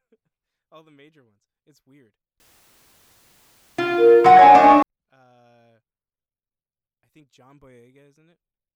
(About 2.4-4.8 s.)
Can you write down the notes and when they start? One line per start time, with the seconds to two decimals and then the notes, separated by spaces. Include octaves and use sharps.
3.78 F4
3.99 A#4
4.24 F#3 F#5 C6
4.39 D4 C#5 G#5
4.54 A3 D4 D#5
4.68 C#6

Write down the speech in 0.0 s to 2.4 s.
all the major ones. It's weird.